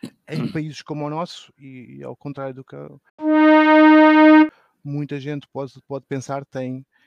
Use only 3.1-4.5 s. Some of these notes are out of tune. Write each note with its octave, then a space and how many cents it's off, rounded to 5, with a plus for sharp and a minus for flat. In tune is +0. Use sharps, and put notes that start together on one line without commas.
D#4 -15